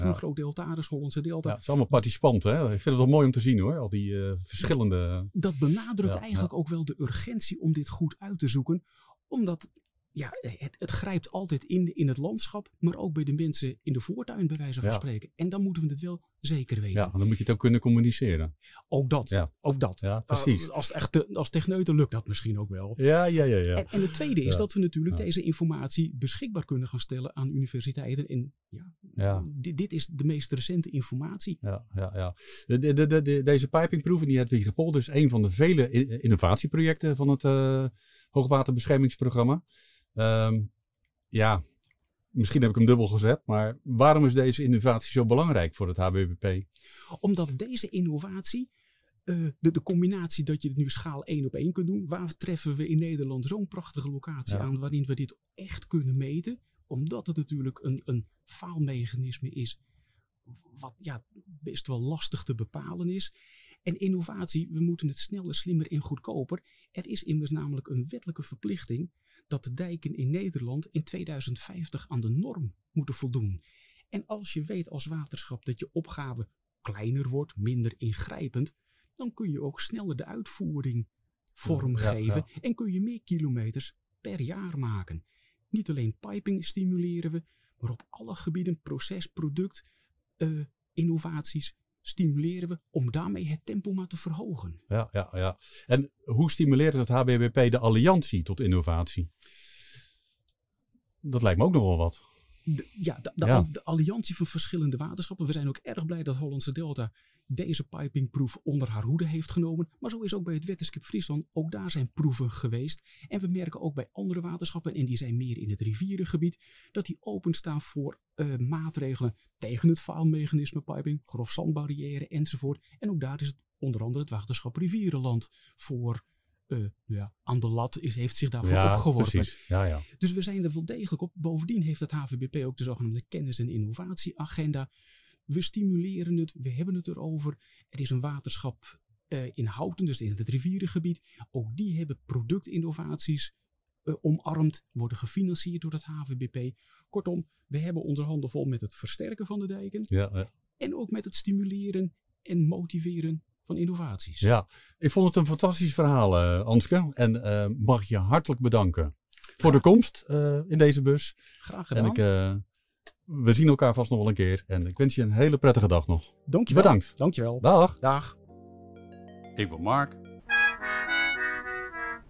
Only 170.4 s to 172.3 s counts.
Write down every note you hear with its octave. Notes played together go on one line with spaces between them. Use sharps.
A#3 E4 G#5
G#3 B3 D#4 F#4
G#3 C#4 E4 F#5
B3 D#4 F#4
B3 F#4
A#3 E4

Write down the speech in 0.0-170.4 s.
Vugro Deltaris, Hollandse Delta. Ja, het is allemaal participanten. Hè? Ik vind het wel mooi om te zien hoor, al die eh, verschillende... dat benadrukt Ja, eigenlijk ook wel de urgentie om dit goed uit te zoeken. Omdat ja, het, het grijpt altijd in, in het landschap, maar ook bij de mensen in de voortuin, bij wijze van Ja. spreken. En dan moeten we het wel zeker weten. Ja, dan moet je het ook kunnen communiceren. Ook dat. Ja. Ook dat. Ja, precies. Uh, als, echt te- als techneuten lukt dat misschien ook wel. Ja, ja, ja. ja. En, en het tweede is Ja. dat we natuurlijk Ja. deze informatie beschikbaar kunnen gaan stellen aan universiteiten. En ja, Ja. dit, dit is de meest recente informatie. Ja, ja, ja. De, de, de, de- deze pipingproef in die Hedwig Polder is een van de vele innovatieprojecten van het eh, hoogwaterbeschermingsprogramma. Ehm, ja, misschien heb ik hem dubbel gezet, maar waarom is deze innovatie zo belangrijk voor het HBBP? Omdat deze innovatie, eh, de, de combinatie dat je het nu schaal 1 op 1 kunt doen. Waar treffen we in Nederland zo'n prachtige locatie Ja. aan waarin we dit echt kunnen meten? Omdat het natuurlijk een, een faalmechanisme is wat ja, best wel lastig te bepalen is. En innovatie, we moeten het sneller, slimmer en goedkoper. Er is immers namelijk een wettelijke verplichting dat de dijken in Nederland in 2050 aan de norm moeten voldoen. En als je weet als waterschap dat je opgave kleiner wordt, minder ingrijpend, dan kun je ook sneller de uitvoering vormgeven Ja, en kun je meer kilometers per jaar maken. Niet alleen piping stimuleren we, maar op alle gebieden, proces, product, eh, innovaties stimuleren we om daarmee het tempo maar te verhogen. Ja, ja, ja. En hoe stimuleert het HBBP de alliantie tot innovatie? Dat lijkt me ook nog wel wat. De, ja, de, de, Ja. al- de alliantie van verschillende waterschappen. We zijn ook erg blij dat Hollandse Delta deze pipingproef onder haar hoede heeft genomen. Maar zo is ook bij het Wetterskip Friesland. Ook daar zijn proeven geweest. En we merken ook bij andere waterschappen, en die zijn meer in het rivierengebied, dat die openstaan voor eh, maatregelen tegen het faalmechanisme piping, grofzandbarrière enzovoort. En ook daar is het onder andere het waterschap Rivierenland voor eh, ja, aan de lat is, heeft zich daarvoor ja, opgeworpen. precies. Ja, ja. Dus we zijn er wel degelijk op. Bovendien heeft het HVBP ook de zogenaamde kennis- en innovatieagenda. We stimuleren het, we hebben het erover. Er is een waterschap eh, in Houten, dus in het rivierengebied. Ook die hebben productinnovaties eh, omarmd, worden gefinancierd door het HVBP. Kortom, we hebben onze handen vol met het versterken van de dijken. ja, ja. En ook met het stimuleren en motiveren van innovaties. Ja, ik vond het een fantastisch verhaal, eh, Anske. En eh, mag ik je hartelijk bedanken voor de komst eh, in deze bus. Graag En gedaan. ik, eh, we zien elkaar vast nog wel een keer. En ik wens je een hele prettige dag nog. Dankjewel. Bedankt. Dankjewel. Dag. Dag. Ik wil Mark,